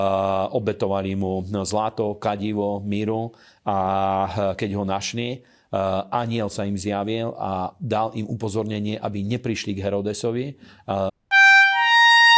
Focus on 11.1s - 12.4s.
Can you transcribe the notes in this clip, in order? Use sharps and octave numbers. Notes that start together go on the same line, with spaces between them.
G5
A#5